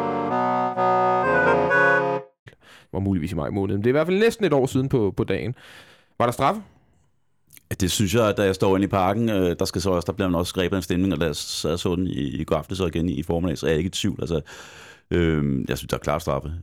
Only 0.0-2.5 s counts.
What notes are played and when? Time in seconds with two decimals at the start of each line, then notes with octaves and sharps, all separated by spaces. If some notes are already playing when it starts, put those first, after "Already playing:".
Already playing: G2 D3 F#3 A#3
0.28 B2 F#3 B3
0.75 B2 F#3 B3
1.22 E2 C#3 F3 C5
1.34 B4
1.45 A#4 C5
1.70 C#3 F3 B4 C#5